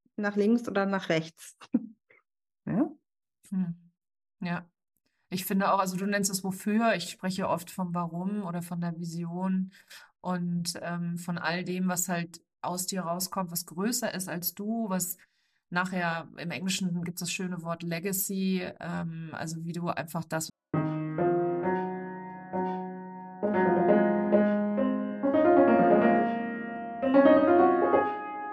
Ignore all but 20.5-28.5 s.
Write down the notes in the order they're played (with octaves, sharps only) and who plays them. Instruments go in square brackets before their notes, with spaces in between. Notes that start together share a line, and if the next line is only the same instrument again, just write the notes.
[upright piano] D#3
F3
F#3
F#3
G#3
F#3
F3
F3
G#3
G#3
C4
C#4
D#4
F4
C#4
A#3
F3
G#3
A#3
C4
C#4
D#4
D#4
F4
F#4
G#4
G#4